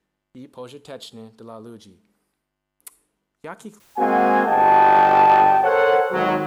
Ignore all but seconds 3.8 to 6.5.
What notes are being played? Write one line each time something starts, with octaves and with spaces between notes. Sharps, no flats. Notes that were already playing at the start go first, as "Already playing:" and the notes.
G#3 A#3 C4 F#4 F#5 G#5
G1 F#4 D#5 G5 A5
A4 A#4 C5 C#5 F#5
G#1 F#3